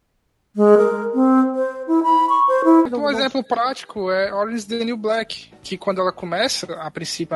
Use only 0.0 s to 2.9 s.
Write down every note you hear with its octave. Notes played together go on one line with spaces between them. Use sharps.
G#3
A#4
C4
C5
E4
B5
C#6
C5
E4